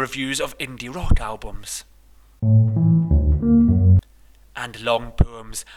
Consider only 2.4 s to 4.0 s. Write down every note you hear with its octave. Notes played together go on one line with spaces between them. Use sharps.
A2
E3
D2
A#3
F#2